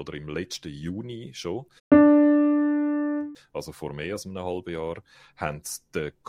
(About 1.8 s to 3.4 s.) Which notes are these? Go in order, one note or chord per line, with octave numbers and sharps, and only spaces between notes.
D4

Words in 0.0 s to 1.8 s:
Oder im letzten Juni schon,